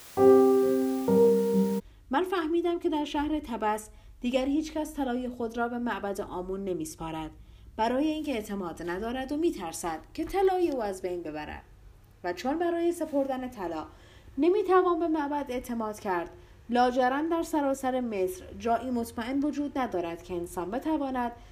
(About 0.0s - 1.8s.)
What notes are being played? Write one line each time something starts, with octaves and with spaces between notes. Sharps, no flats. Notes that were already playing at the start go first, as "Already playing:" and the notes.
C4 G4
C4
G3 A#4
G3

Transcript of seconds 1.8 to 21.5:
من فهمیدم که در شهر تبس دیگر هیچکس طلای خود را به معبد آمون نمیسپارد. برای اینکه اعتماد ندارد و میترسد که طلای او از بین ببرد. و چون برای سپردن طلا نمی‌توان به معبد اعتماد کرد لاجرم در سراسر مصر جایی مطمئن وجود ندارد که انسان بتواند